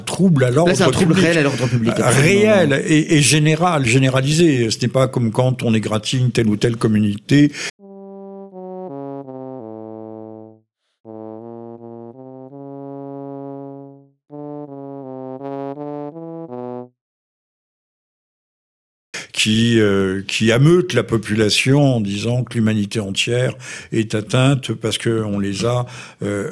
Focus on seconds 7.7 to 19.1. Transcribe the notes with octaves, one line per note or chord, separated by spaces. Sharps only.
G3
F#3
C#3
C3
A2
A2
A#2
A#2
C3
C#3
D3
C#3
C3
C#3
D3
E3
B2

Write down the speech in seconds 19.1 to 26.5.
qui, euh, qui ameute la population en disant que l'humanité entière est atteinte parce qu'on les a euh,